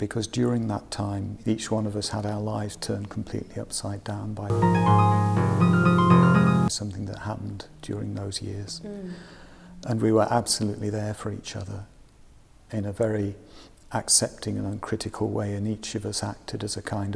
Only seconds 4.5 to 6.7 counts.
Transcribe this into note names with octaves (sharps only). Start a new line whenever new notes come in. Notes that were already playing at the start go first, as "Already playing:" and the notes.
Already playing: A#1 G#2 D#6
F3 A#5
G#5
G#2 C6
D#6
G#3
F1
F3 D#6
F6
F3 D#6
C6
F1 D#6
F6
G#3 D#6
D#6